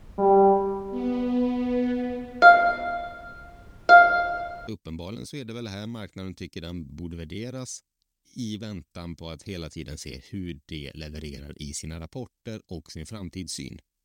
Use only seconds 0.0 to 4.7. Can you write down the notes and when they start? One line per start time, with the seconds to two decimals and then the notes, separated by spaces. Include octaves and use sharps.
0.18 G3
0.90 B3
2.42 F5
3.89 F5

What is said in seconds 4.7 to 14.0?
uppenbarligen så är det väl här marknaden tycker den borde värderas i väntan på att hela tiden se hur det levererar i sina rapporter och sin framtidssyn.